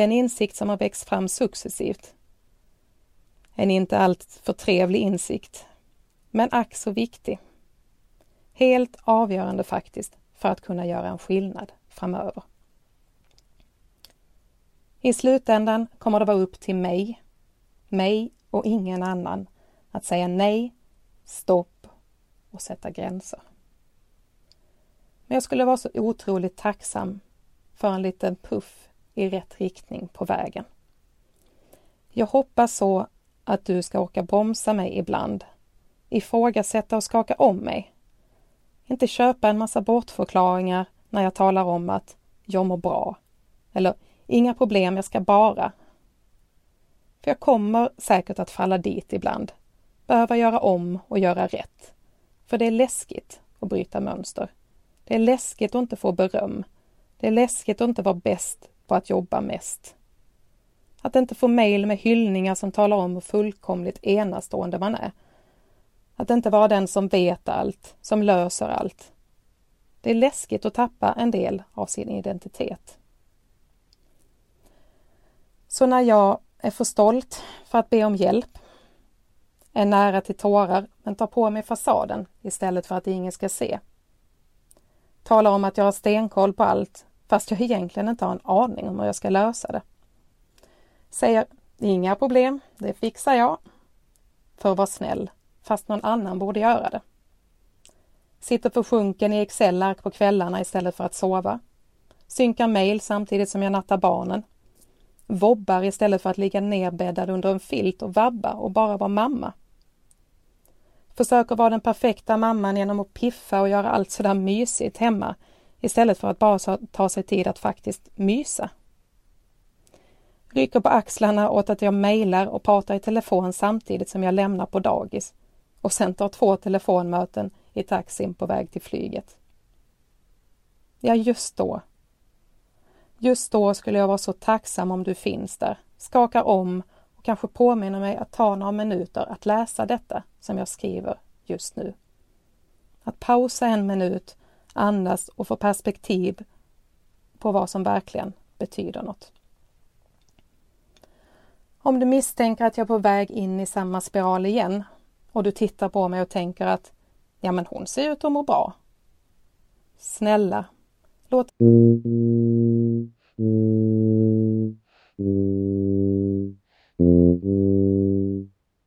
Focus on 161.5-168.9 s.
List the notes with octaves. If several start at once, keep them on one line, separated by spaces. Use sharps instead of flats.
A#2
A#2
A2
G2
F2
G2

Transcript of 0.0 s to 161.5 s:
en insikt som har växt fram successivt. En inte alltför trevlig insikt, men ack så viktig. Helt avgörande faktiskt för att kunna göra en skillnad framöver. I slutändan kommer det vara upp till mig mig och ingen annan att säga nej, stopp och sätta gränser. Men jag skulle vara så otroligt tacksam för en liten puff i rätt riktning på vägen. Jag hoppas så att du ska orka bromsa mig ibland, ifrågasätta och skaka om mig. Inte köpa en massa bortförklaringar när jag talar om att jag mår bra. Eller inga problem, jag ska bara för jag kommer säkert att falla dit ibland. Behöva göra om och göra rätt. För det är läskigt att bryta mönster. Det är läskigt att inte få beröm. Det är läskigt att inte vara bäst på att jobba mest. Att inte få mejl med hyllningar som talar om hur fullkomligt enastående man är. Att inte vara den som vet allt, som löser allt. Det är läskigt att tappa en del av sin identitet. Så när jag är för stolt för att be om hjälp är nära till tårar men tar på mig fasaden istället för att ingen ska se. Talar om att jag har stenkoll på allt fast jag egentligen inte har en aning om hur jag ska lösa det. Säger inga problem, det fixar jag. För att vara snäll, fast någon annan borde göra det. Sitter försjunken i Excel-ark på kvällarna istället för att sova. Synkar mail samtidigt som jag nattar barnen. Vobbar istället för att ligga nerbäddad under en filt och vabba och bara vara mamma. Försöker vara den perfekta mamman genom att piffa och göra allt sådär mysigt hemma istället för att bara ta sig tid att faktiskt mysa. Rycker på axlarna åt att jag mejlar och pratar i telefon samtidigt som jag lämnar på dagis och sen tar två telefonmöten i taxin på väg till flyget. Ja, just då. Just då skulle jag vara så tacksam om du finns där, skakar om och kanske påminner mig att ta några minuter att läsa detta som jag skriver just nu. Att pausa en minut, andas och få perspektiv på vad som verkligen betyder något. Om du misstänker att jag är på väg in i samma spiral igen och du tittar på mig och tänker att ja men hon ser ut att må bra. Snälla, låt